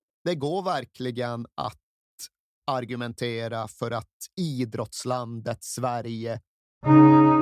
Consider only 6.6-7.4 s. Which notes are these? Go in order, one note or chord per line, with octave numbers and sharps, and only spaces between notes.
C#3 D#4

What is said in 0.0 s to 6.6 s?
det går verkligen att argumentera för att idrottslandet Sverige